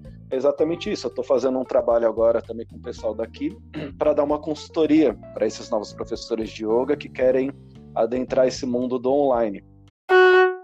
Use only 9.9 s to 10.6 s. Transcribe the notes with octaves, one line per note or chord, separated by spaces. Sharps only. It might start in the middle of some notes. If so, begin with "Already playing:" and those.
F#4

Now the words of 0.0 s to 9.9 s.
é exatamente isso. Eu estou fazendo um trabalho agora também com o pessoal daqui para dar uma consultoria para esses novos professores de yoga que querem adentrar esse mundo do online.